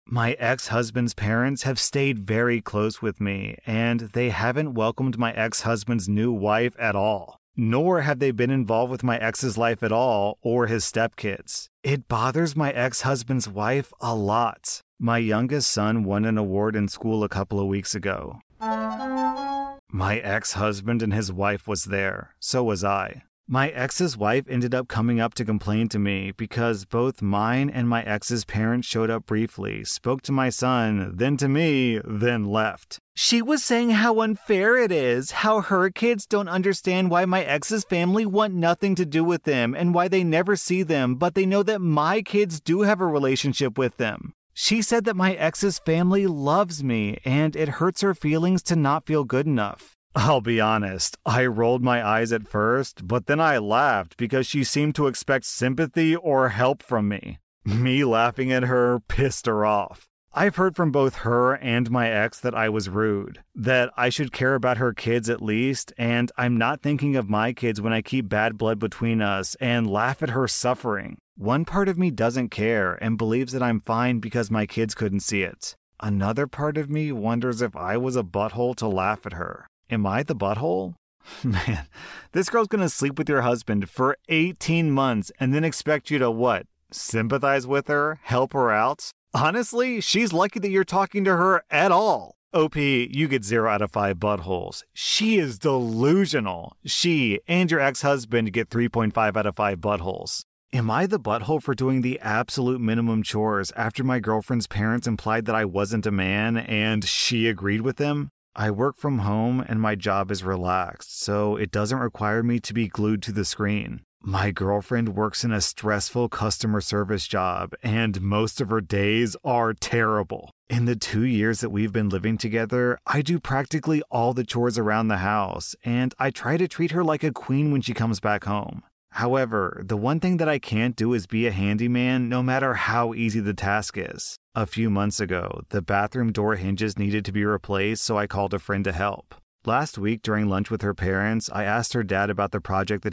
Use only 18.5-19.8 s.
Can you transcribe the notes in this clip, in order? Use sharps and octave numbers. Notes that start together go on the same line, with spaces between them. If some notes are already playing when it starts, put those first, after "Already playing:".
A3 A5
C#5
E5
F#5
C4 G#5
A5
C#4 G#5